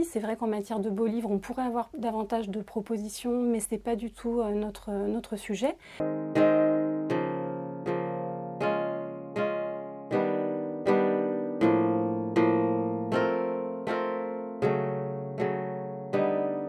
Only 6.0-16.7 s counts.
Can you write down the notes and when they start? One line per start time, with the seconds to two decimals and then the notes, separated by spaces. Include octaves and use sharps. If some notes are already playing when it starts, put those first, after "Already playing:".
Already playing: D#3 G#3 C4
6.35 D#3 G#3 C4
7.10 C#3 F3 A#3
7.86 C#3 F3 A#3
8.60 G#3 C#4 F4
9.36 G#3 C#4 F4
10.11 D#3 G3 B3 D4
10.86 D#3 G3 B3 D4
11.61 A2 F3 A#3
12.36 A2 F3 A#3
13.12 A3 C4 F4 A#4
13.87 A3 C4 F4 A#4
14.62 C#3 F#3 A3
15.38 C#3 F#3 A3
16.13 D3 G3 B3 D#4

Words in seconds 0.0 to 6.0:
C'est vrai qu'en matière de beau livre, on pourrait avoir davantage de propositions, mais ce n'est pas du tout euh, notre, notre sujet.